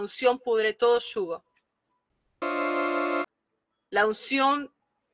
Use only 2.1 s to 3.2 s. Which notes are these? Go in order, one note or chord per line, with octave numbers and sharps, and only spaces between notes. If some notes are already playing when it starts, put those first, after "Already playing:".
D4 F4 C5 C#5 D#5 E5